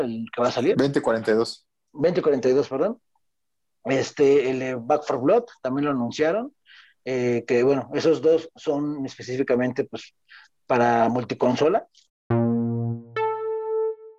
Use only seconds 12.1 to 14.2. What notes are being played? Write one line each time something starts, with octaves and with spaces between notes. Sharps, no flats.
A#2
A4